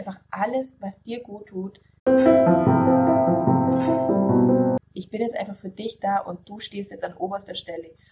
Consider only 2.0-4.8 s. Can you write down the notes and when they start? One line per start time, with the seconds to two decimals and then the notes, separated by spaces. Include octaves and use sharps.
2.07 C4
2.26 E4
2.46 F3
2.66 C3
2.87 C4
3.07 E4
3.27 F3
3.47 C3
3.67 C4
3.88 E4
4.09 G3
4.29 B2
4.49 C4